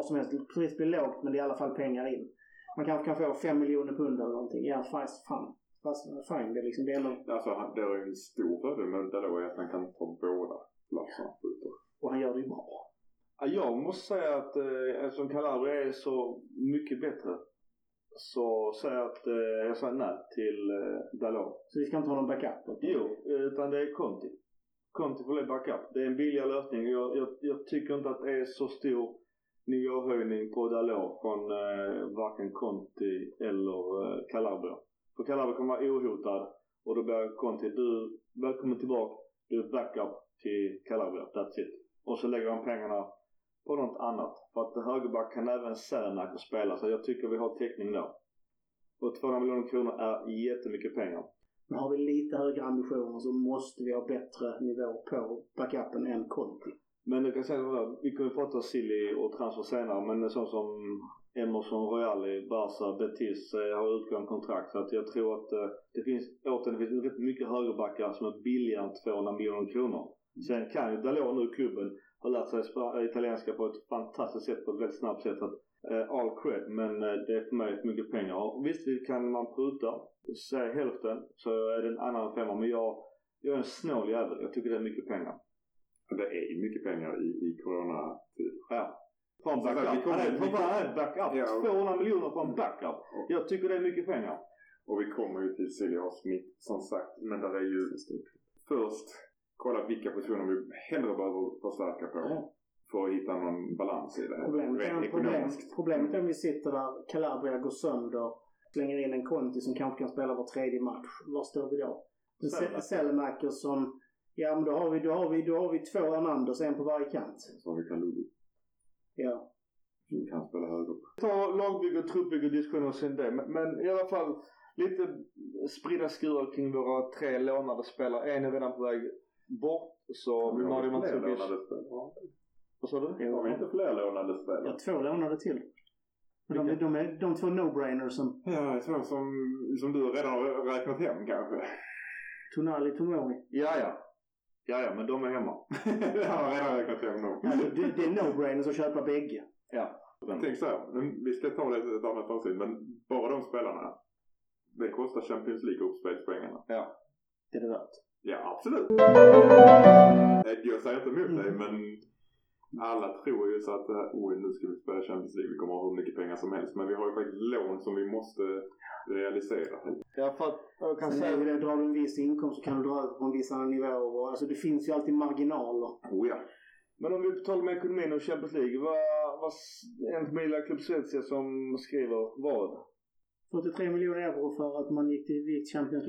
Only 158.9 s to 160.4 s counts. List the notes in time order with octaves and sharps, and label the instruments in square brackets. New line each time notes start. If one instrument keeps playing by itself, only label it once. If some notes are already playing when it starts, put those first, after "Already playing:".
Already playing: [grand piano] A3
C5 E5
B2
B4 D5
C4 A4 C5
B4 D5
B2 F#5
C5 E5
F#3 D5 F#5
B3